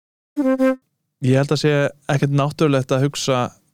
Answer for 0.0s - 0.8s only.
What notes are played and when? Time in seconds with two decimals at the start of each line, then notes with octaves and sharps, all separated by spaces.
0.37 D4
0.43 C4
0.58 C4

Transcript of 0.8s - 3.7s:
ég held að sé ekkert náttúrulegt að hugsa